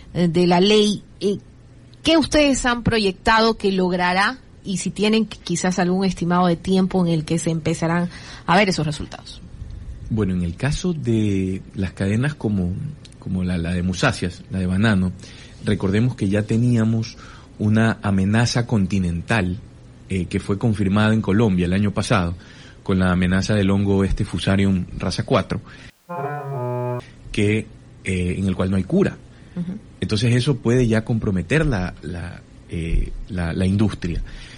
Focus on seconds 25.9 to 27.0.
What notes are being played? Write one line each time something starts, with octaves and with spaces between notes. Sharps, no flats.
F3
C#3
D3
C#3
B2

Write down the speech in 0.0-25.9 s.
eh, de la ley, ¿qué ustedes han proyectado que logrará y si tienen quizás algún estimado de tiempo en el que se empezarán a ver esos resultados? Bueno, en el caso de las cadenas como, como la, la de musáceas, la de banano, recordemos que ya teníamos una amenaza continental eh, que fue confirmada en Colombia el año pasado con la amenaza del hongo este Fusarium raza 4,